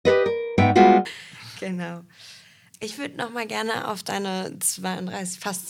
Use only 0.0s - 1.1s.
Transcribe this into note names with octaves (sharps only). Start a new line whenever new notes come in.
G4 A4 B4 D#5
A#4
G#2 B3 E5 G5
G3 G#3 B3 F4 F#4